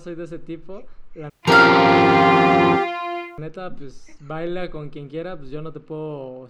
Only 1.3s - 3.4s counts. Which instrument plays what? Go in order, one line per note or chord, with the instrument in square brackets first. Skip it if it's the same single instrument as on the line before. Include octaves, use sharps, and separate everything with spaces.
[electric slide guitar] F3 C4 C#4 [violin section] F4 [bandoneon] G4 [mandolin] A#4 F5